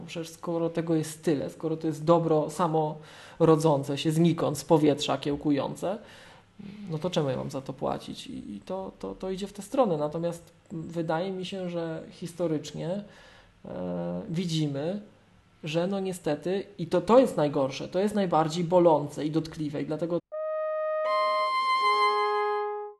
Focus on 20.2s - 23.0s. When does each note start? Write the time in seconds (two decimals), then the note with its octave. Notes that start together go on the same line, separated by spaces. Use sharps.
20.34 D#5
21.07 C6
21.83 G#4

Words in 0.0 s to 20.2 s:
Przecież skoro tego jest tyle, skoro to jest dobro samo rodzące się znikąd, z powietrza kiełkujące, no to czemu ja mam za to płacić? I to, to, to idzie w tę stronę. Natomiast wydaje mi się, że historycznie e, widzimy, że no niestety, i to, to jest najgorsze, to jest najbardziej bolące i dotkliwe, i dlatego